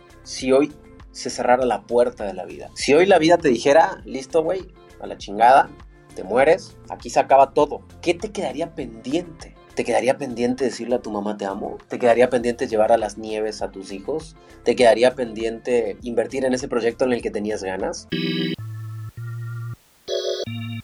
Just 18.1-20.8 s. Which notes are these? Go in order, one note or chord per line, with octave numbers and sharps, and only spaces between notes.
E3 F#3 B3 D#4 E4 G4
A2
A#2
F#4 G#4 B4 C#5 D5 E5
A2 A#3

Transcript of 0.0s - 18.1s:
si hoy se cerrara la puerta de la vida. Si hoy la vida te dijera, listo, güey, a la chingada, te mueres, aquí se acaba todo. ¿Qué te quedaría pendiente? ¿Te quedaría pendiente decirle a tu mamá te amo? ¿Te quedaría pendiente llevar a las nieves a tus hijos? ¿Te quedaría pendiente invertir en ese proyecto en el que tenías ganas?